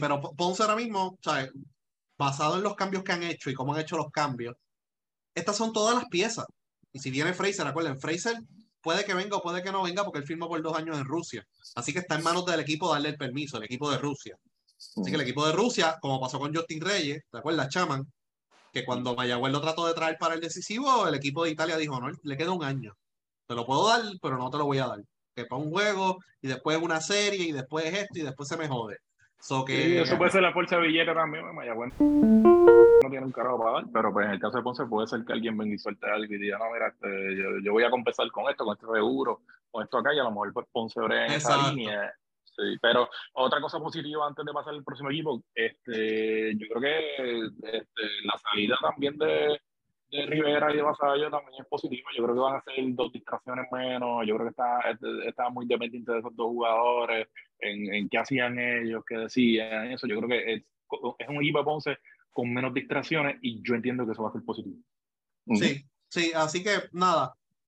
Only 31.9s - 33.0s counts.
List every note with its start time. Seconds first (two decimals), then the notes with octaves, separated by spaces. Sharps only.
32.00 D4
32.23 A3
32.45 F4
32.67 A#4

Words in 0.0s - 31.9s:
pero Ponce ahora mismo, ¿sabes? basado en los cambios que han hecho y cómo han hecho los cambios, estas son todas las piezas. Y si viene Fraser, acuerden, Fraser puede que venga o puede que no venga porque él firmó por dos años en Rusia. Así que está en manos del equipo darle el permiso, el equipo de Rusia. Así que el equipo de Rusia, como pasó con Justin Reyes, ¿te acuerdas, Chaman? Que cuando Mayagüez lo trató de traer para el decisivo, el equipo de Italia dijo, no, le queda un año. Te lo puedo dar, pero no te lo voy a dar. Que para un juego, y después una serie, y después esto, y después se me jode que, eso puede ser la fuerza billete también. Mayagüez